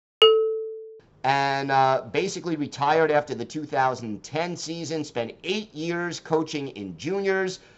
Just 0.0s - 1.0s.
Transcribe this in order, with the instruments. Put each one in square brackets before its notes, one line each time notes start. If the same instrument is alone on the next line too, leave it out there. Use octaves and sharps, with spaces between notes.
[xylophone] A4